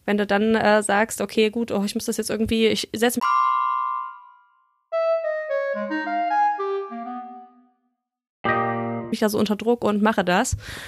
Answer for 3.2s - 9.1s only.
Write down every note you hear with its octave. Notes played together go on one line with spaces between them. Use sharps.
B5 C6 D6 F6
E5
D#5
C#5
G#3
D#4
F5
G#5
G4
A#3
B3
A#2 G4 D#5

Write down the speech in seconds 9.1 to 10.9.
mich da so unter Druck und mache das.